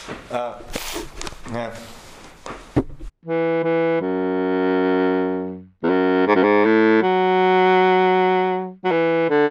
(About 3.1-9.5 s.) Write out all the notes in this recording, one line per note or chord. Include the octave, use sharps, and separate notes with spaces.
E3
E3
F#2
E2
F#2
G#2
F#2
G#2
A2
F#3
F#3
E3
D3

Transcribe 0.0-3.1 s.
А, а,